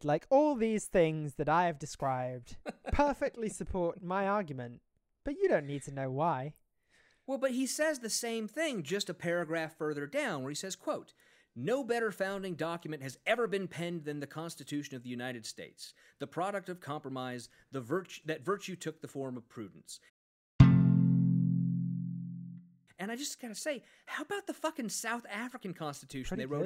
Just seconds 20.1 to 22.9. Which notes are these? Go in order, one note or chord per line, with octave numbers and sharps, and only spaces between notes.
C3 F3 A3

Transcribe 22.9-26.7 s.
And I just gotta say, how about the fucking South African Constitution Pretty they wrote